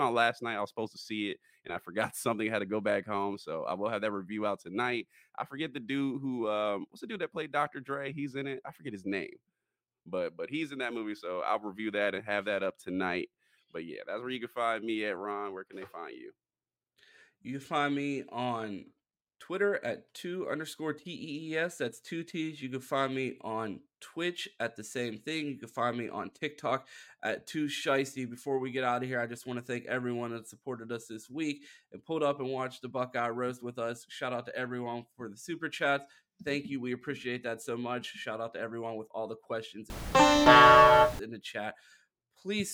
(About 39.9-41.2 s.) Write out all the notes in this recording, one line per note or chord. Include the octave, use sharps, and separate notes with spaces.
C4 D4
B2 D3